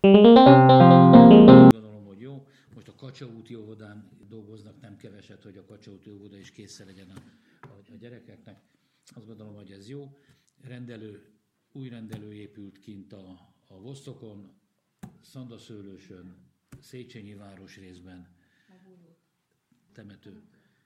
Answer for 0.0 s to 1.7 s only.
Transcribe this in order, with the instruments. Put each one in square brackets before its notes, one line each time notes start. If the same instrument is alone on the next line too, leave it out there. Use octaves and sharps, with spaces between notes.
[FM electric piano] G3
G#3
A#3
C4
[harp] C3 [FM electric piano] C#4
[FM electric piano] C4
[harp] F3
[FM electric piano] C4
[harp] A#3 [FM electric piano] C4
[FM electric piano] G#3
[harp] C3 [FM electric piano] C4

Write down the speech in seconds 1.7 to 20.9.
gondolom, hogy jó. Most a Kacsaúti óvodán dolgoznak nem keveset, hogy a Kacsaúti óvoda is készre legyen a, a, a gyerekeknek. Azt gondolom, hogy ez jó. Rendelő, új rendelő épült kint a, a Vosztokon, Szandaszőlősön, Széchenyi város részben. Temető.